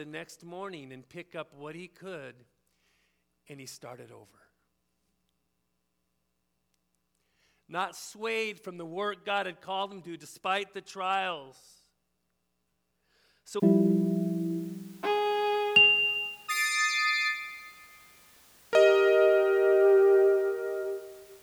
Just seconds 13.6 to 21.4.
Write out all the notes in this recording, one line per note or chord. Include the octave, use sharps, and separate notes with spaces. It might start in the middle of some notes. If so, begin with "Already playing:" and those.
F3 G3 E4
G#4
F7
D#6 A6 C7 D7
G4 A#4 D#5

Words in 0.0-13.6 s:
the next morning and pick up what he could, and he started over. Not swayed from the work God had called him to, despite the trials. So,